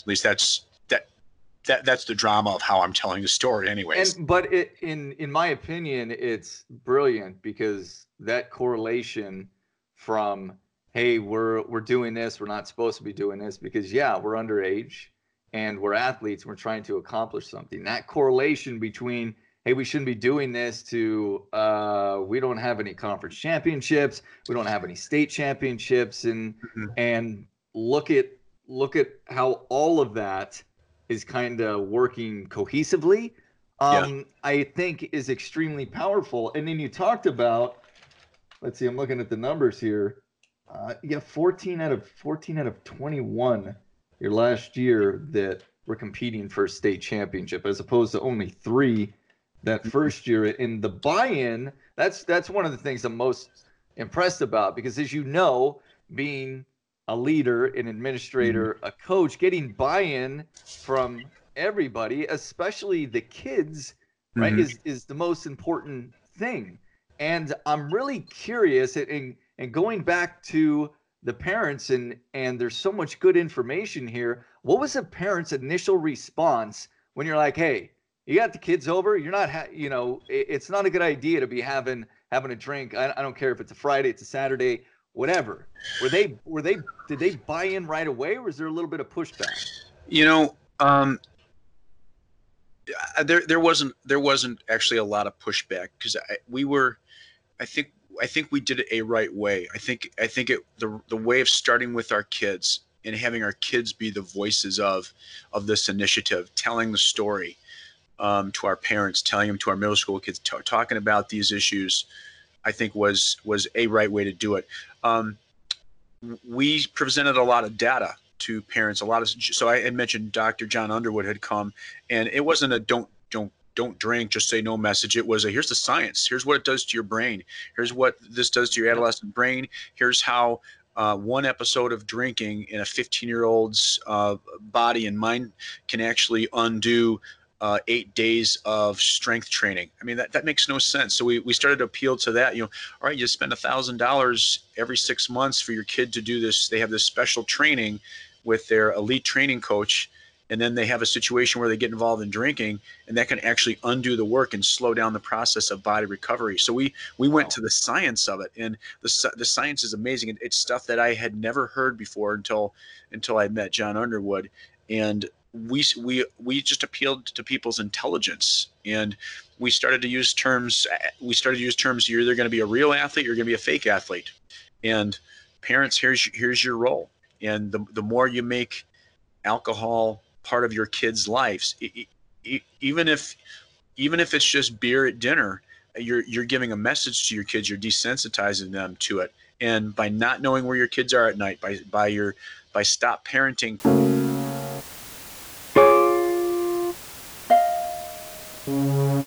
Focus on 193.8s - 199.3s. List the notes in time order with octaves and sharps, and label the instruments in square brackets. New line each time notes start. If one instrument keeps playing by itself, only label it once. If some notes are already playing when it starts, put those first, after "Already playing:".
[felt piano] C#3 A3 A#3 F#4
[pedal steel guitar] F4 D6 [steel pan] G#4 C#5 G#5
[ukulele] D#5 F5
[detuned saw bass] C#3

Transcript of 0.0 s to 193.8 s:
At least that's that that's the drama of how I'm telling the story, anyways. And, but it, in in my opinion, it's brilliant because that correlation from hey, we're we're doing this, we're not supposed to be doing this because yeah, we're underage and we're athletes, and we're trying to accomplish something. That correlation between hey, we shouldn't be doing this to uh, we don't have any conference championships, we don't have any state championships, and mm-hmm. and look at look at how all of that is kind of working cohesively, um, yeah. I think is extremely powerful. And then you talked about, let's see, I'm looking at the numbers here. Uh, yeah, 14 out of 14 out of 21 your last year that were competing for a state championship, as opposed to only three that mm-hmm. first year. In the buy-in, that's that's one of the things I'm most impressed about because, as you know, being a leader, an administrator, mm-hmm. a coach, getting buy-in from everybody, especially the kids, right, mm-hmm. is is the most important thing. And I'm really curious, and and going back to the parents, and and there's so much good information here. What was the parents' initial response when you're like, hey? You got the kids over. You're not, ha- you know, it, it's not a good idea to be having having a drink. I, I don't care if it's a Friday, it's a Saturday whatever. Were they were they did they buy in right away, or was there a little bit of pushback? You know, um, there there wasn't there wasn't actually a lot of pushback because we were, I think I think we did it a right way. I think I think it the the way of starting with our kids and having our kids be the voices of of this initiative, telling the story um, to our parents, telling them to our middle school kids, t- talking about these issues. I think was was a right way to do it. Um, we presented a lot of data to parents. A lot of so I had mentioned Dr. John Underwood had come, and it wasn't a don't don't don't drink, just say no message. It was a here's the science. Here's what it does to your brain. Here's what this does to your adolescent brain. Here's how uh, one episode of drinking in a 15 year old's uh, body and mind can actually undo uh, eight days of strength training. I mean, that, that makes no sense. So we, we started to appeal to that. You know, all right, you spend a thousand dollars every six months for your kid to do this. They have this special training with their elite training coach, and then they have a situation where they get involved in drinking, and that can actually undo the work and slow down the process of body recovery. So we we went wow. to the science of it, and the the science is amazing. It's stuff that I had never heard before until until I met John Underwood, and we we we just appealed to people's intelligence and we started to use terms uh, we started to use terms you're either going to be a real athlete you're going to be a fake athlete. And parents here's here's your role. And the, the more you make alcohol part of your kids lives even if even if it's just beer at dinner you're you're giving a message to your kids you're desensitizing them to it. And by not knowing where your kids are at night by by your by stop parenting